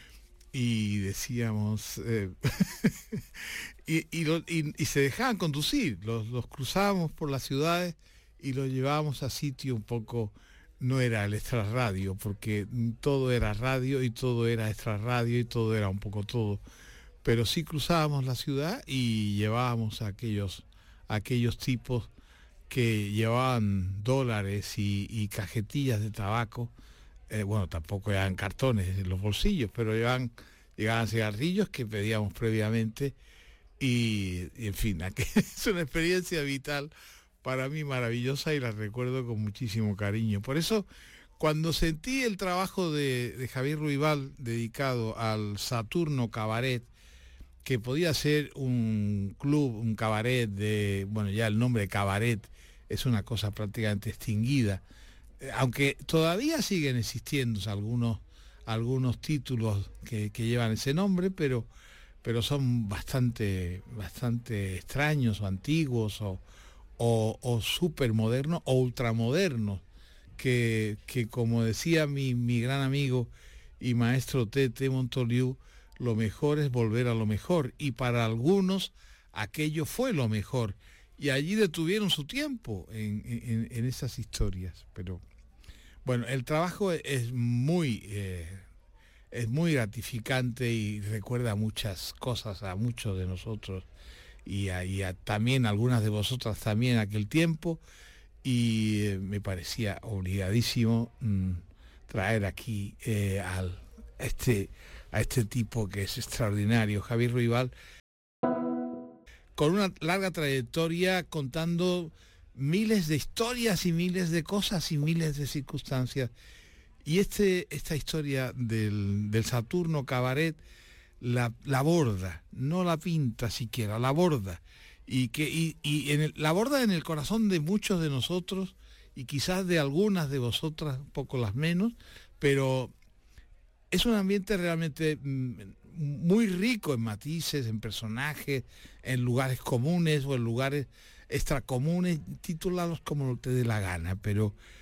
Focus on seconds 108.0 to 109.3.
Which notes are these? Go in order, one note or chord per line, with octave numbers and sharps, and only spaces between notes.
B3 E4 B4